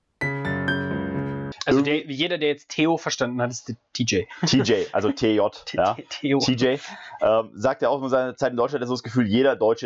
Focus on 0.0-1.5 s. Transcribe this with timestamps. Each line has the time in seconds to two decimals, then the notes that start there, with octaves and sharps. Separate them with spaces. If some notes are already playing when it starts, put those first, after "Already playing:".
0.21 C#3 B6
0.45 F#2 A6
0.68 C#3 G6
0.91 C#2
1.14 C#3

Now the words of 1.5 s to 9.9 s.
Also der, jeder, der jetzt Theo verstanden hat, ist der TJ. TJ, also TJ, ja. TJ. Ähm, sagt er auch in seiner Zeit in Deutschland, er so das Gefühl, jeder Deutsche